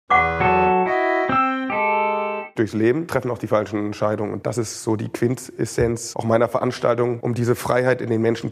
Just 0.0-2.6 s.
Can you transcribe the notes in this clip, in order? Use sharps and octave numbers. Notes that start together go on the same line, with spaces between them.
E2 B4 F#5 C#6 D6
F#3 F#4 A4
E4 F#4 D#5
C4 G5 E6
G#3 G4 A4